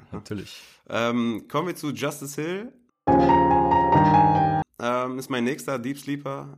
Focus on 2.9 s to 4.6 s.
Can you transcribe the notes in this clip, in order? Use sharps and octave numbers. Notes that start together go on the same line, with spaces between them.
D#2 C#3 F3 G#5
A#5
G#5
A#5
G2 D#3 A#5
G#5
G5